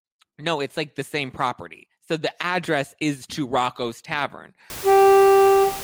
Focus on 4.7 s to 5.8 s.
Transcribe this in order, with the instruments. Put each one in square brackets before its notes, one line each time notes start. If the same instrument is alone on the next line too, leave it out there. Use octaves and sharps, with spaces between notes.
[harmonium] G4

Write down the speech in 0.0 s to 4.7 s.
No, it's like the same property. So the address is to Rocco's Tavern.